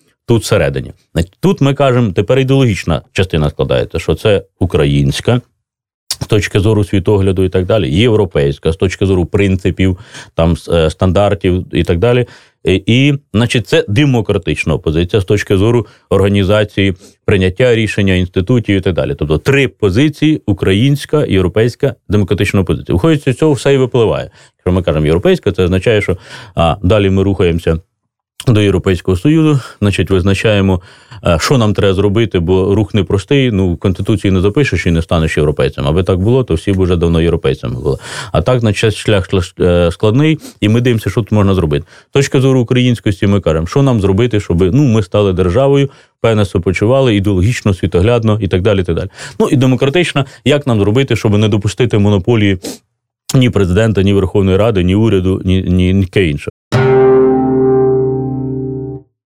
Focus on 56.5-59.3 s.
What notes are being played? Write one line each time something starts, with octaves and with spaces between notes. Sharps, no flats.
D2 C3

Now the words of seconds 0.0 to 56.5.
тут всередині. Значить, Тут ми кажемо, тепер ідеологічна частина складається, що це українська. З точки зору світогляду і так далі, європейська, з точки зору принципів, там стандартів і так далі. І, значить, це демократична опозиція з точки зору організації прийняття рішення інститутів і так далі. Тобто три позиції: українська, європейська, демократична опозиція. Виходить, з цього все і випливає. Якщо ми кажемо європейська, це означає, що а далі ми рухаємося до Європейського Союзу, значить, визначаємо, е, що нам треба зробити, бо рух непростий. Ну, в Конституції не запишеш і не станеш європейцем. Аби так було, то всі б вже давно європейцями були. А так, значить, шлях е, складний, і ми дивимося, що тут можна зробити. Точка зору українськості, ми кажемо, що нам зробити, щоб ну, ми стали державою, певне почували ідеологічно, світоглядно і так далі. Так далі. Ну і демократично, як нам зробити, щоб не допустити монополії. Ні президента, ні Верховної Ради, ні уряду, ні ні, ні інше.